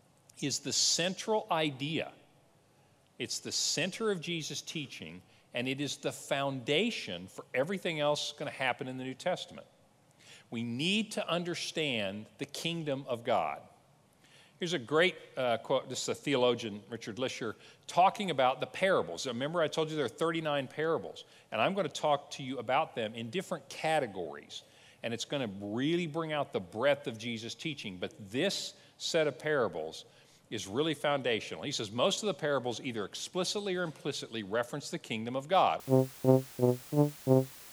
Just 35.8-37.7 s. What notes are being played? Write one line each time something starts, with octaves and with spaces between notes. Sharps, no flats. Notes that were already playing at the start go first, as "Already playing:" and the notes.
C3
C3
B2
D3
C3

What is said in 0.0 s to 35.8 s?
is the central idea. It's the center of Jesus' teaching, and it is the foundation for everything else going to happen in the New Testament. We need to understand the kingdom of God. Here's a great uh, quote. This is a theologian, Richard Lischer, talking about the parables. Remember, I told you there are 39 parables, and I'm going to talk to you about them in different categories. And it's going to really bring out the breadth of Jesus' teaching. But this set of parables is really foundational. He says most of the parables either explicitly or implicitly reference the kingdom of God,